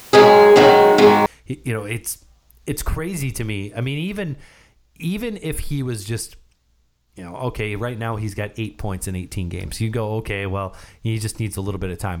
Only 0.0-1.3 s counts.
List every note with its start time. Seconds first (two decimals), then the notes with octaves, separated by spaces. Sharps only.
0.13 F#2 D#3 G#3 G#4
0.56 F#2 D#3 G#3 F#4
0.98 G#2 D#3 G#3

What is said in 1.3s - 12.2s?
He, you know, it's it's crazy to me. I mean, even even if he was just you know, okay, right now he's got eight points in 18 games. You go, okay, well, he just needs a little bit of time.